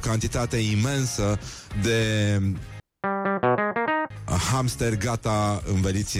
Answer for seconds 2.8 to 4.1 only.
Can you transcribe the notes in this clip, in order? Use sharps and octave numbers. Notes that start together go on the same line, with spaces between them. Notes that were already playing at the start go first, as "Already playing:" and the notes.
G3
G3
B2
G#3
A#3
D#4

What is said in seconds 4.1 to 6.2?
hamster gata înveliți